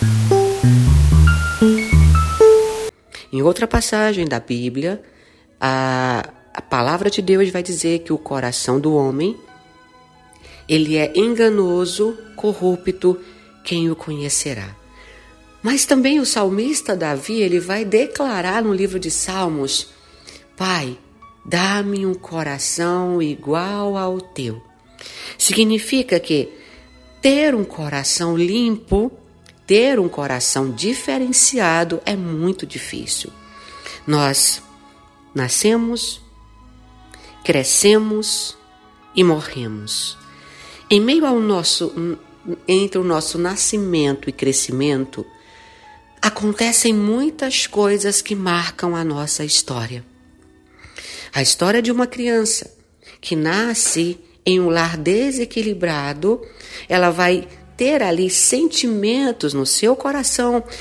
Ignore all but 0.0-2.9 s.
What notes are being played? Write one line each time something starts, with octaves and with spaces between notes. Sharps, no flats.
A2
G4
B2
D2
D#2
F6
A3
C#7
D#2
E6
A4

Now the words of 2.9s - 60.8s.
Em outra passagem da Bíblia, a, a palavra de Deus vai dizer que o coração do homem ele é enganoso, corrupto, quem o conhecerá? Mas também o salmista Davi, ele vai declarar no livro de Salmos: Pai, dá-me um coração igual ao teu. Significa que ter um coração limpo, ter um coração diferenciado é muito difícil. Nós nascemos, crescemos e morremos. Em meio ao nosso entre o nosso nascimento e crescimento, acontecem muitas coisas que marcam a nossa história. A história de uma criança que nasce em um lar desequilibrado, ela vai ter ali sentimentos no seu coração